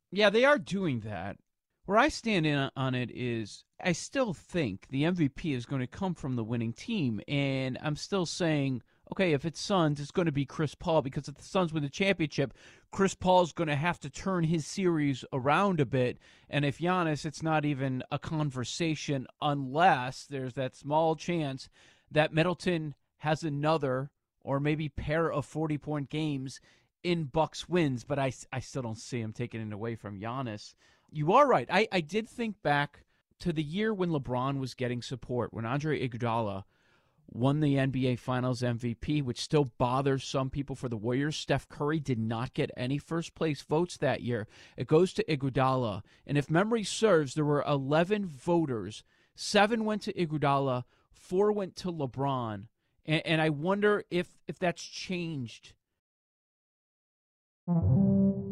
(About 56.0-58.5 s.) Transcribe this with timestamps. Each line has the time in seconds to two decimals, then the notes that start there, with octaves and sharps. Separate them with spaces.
57.67 F3
57.74 E3
57.82 F#2
57.89 C3
57.96 G3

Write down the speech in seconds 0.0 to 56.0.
Yeah, they are doing that. Where I stand in on it is I still think the MVP is going to come from the winning team. And I'm still saying okay, if it's Suns, it's going to be Chris Paul because if the Suns win the championship, Chris Paul's going to have to turn his series around a bit. And if Giannis, it's not even a conversation unless there's that small chance that Middleton has another or maybe pair of 40 point games in Bucks wins, but I, I still don't see him taking it away from Giannis. You are right. I, I did think back to the year when LeBron was getting support, when Andre Iguodala– won the NBA Finals MVP, which still bothers some people for the Warriors. Steph Curry did not get any first place votes that year. It goes to Iguodala, and if memory serves, there were 11 voters. Seven went to Iguodala, four went to LeBron, and, and I wonder if if that's changed